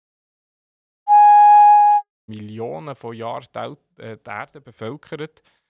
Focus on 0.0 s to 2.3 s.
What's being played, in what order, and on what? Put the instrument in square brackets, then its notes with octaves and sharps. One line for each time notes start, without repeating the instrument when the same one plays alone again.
[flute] G#5